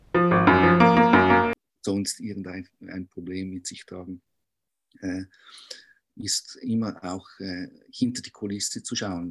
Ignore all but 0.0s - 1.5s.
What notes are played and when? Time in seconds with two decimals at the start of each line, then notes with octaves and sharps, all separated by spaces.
0.14 F3
0.31 G#1
0.47 F#2
0.63 F3
0.80 A#3
0.97 A#3
1.13 F#2
1.30 A#3